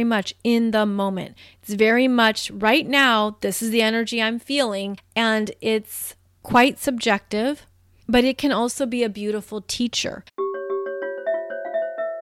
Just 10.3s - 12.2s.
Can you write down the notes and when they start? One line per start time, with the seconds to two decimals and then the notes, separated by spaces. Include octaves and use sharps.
10.38 G4
10.54 C#5
10.70 G4
10.86 C#5
11.02 F4 C#5
11.18 C5
11.26 E5
11.34 F4
11.50 C5 C#5
11.65 F4 F5
11.74 E5
11.82 C5
11.98 A#4 E5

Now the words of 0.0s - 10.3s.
much in the moment. It's very much right now, this is the energy I'm feeling, and it's quite subjective but it can also be a beautiful teacher.